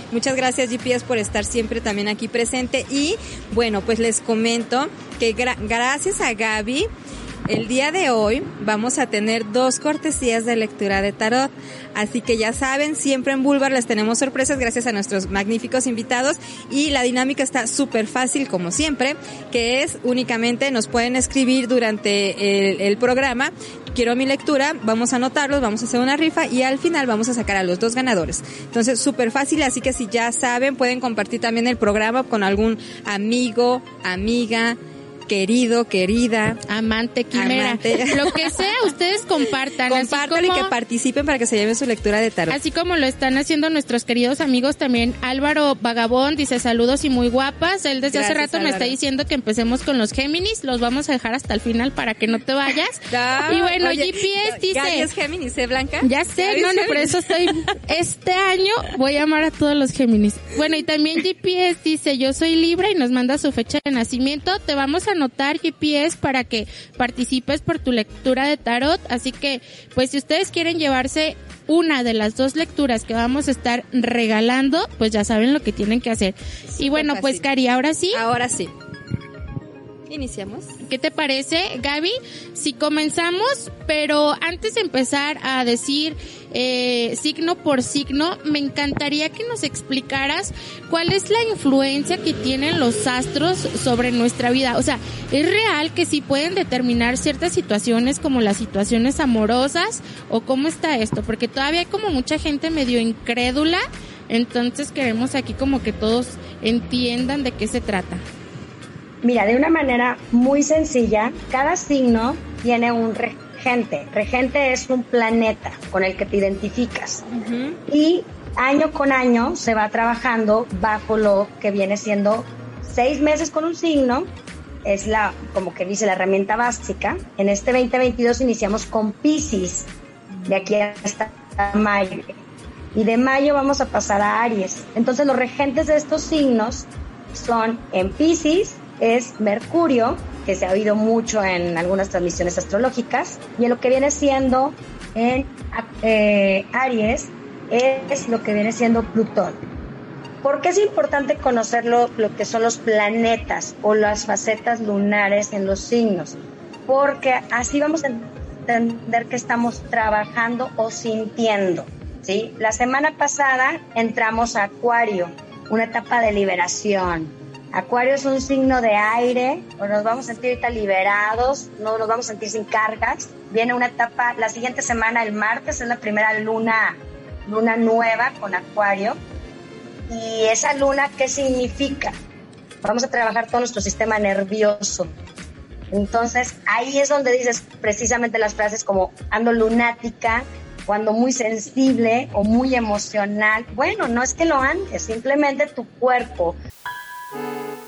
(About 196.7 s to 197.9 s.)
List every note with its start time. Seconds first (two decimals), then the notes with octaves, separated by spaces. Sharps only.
196.85 B5 G6 G#6
197.32 D3 B3 G#4 A4